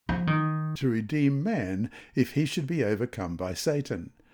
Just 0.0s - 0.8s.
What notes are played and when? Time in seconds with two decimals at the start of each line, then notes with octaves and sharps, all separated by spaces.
0.09 F3
0.27 D#3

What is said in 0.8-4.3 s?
to redeem man if he should be overcome by Satan.